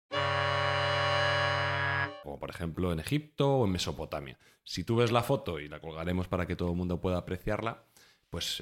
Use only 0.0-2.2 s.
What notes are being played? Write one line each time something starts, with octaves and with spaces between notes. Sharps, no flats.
G2 C#3 C#5 D5 G5 G#6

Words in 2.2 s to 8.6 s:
como por ejemplo en Egipto o en Mesopotamia. Si tú ves la foto, y la colgaremos para que todo el mundo pueda apreciarla, pues